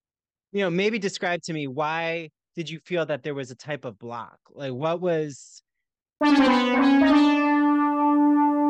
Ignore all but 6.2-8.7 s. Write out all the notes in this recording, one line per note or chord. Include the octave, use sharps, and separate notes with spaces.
D4
C#4
C4
B3
C4
C#4
D#4
D4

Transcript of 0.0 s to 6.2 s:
you know maybe describe to me why did you feel that there was a type of block like what was